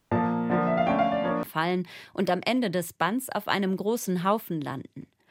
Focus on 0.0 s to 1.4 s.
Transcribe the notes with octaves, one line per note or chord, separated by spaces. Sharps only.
A#2 F3 A#3 A5
D3 F3 A#3
E5
F5
D3 A3 C#4 G5
F5
D5
F3 A#3 D4 C#5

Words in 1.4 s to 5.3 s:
fallen und am Ende des Bands auf einem großen Haufen landen.